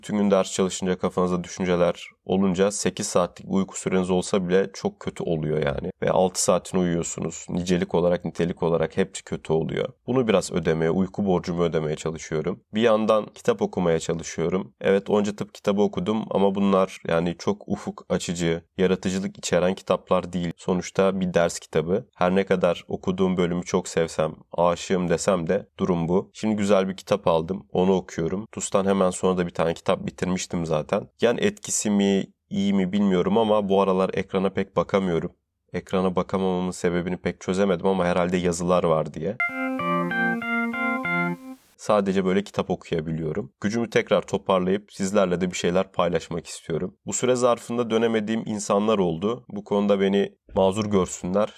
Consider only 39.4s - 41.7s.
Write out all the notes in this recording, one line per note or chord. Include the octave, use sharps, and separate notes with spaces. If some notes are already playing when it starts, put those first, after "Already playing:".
Already playing: F5
C4
F3 D5
A#3 G5
A#3 F5
C4 F5
F3 F5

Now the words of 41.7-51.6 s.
Sadece böyle kitap okuyabiliyorum. Gücümü tekrar toparlayıp sizlerle de bir şeyler paylaşmak istiyorum. Bu süre zarfında dönemediğim insanlar oldu. Bu konuda beni mazur görsünler.